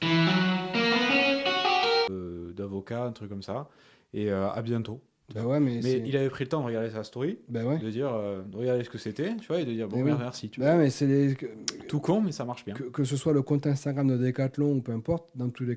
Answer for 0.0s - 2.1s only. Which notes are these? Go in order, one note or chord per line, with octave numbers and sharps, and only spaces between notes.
E3
F#3
A#3
B3
C#4
F#4
G4
A#4